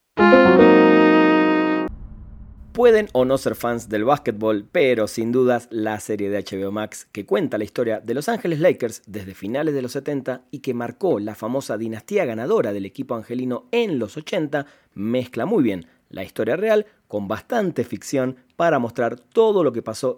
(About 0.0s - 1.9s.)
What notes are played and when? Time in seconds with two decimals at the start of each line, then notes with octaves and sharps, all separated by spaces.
0.18 G#3 F4
0.32 C4
0.45 F#3
0.59 A#3 D#4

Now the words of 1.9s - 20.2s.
Pueden o no ser fans del básquetbol, pero sin dudas la serie de HBO Max que cuenta la historia de Los Ángeles Lakers desde finales de los 70 y que marcó la famosa dinastía ganadora del equipo angelino en los 80 mezcla muy bien la historia real con bastante ficción para mostrar todo lo que pasó